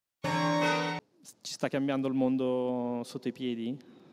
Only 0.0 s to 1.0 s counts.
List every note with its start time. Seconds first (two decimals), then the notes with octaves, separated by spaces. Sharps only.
0.24 D3 E3 C4 D4 C#5 A#5 C#6
0.61 B3 A4 A#4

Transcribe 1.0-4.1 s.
ci sta cambiando il mondo sotto i piedi?